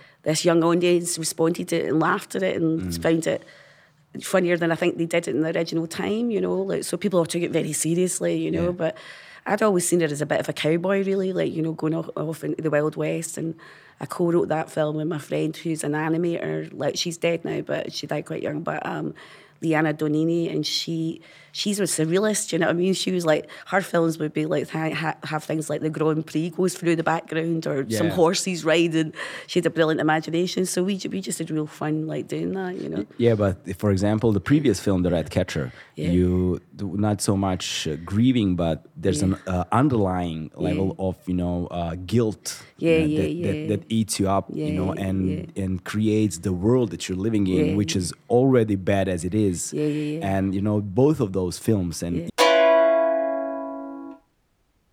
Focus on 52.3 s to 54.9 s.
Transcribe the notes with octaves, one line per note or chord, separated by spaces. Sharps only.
C#4 E4 F4 B4